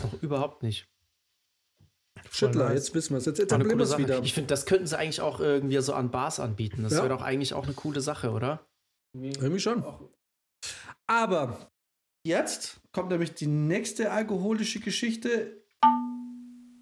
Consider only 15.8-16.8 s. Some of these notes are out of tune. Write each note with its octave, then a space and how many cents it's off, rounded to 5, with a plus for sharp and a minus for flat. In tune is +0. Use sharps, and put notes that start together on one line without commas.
B3 -20 A5 +10 D6 +30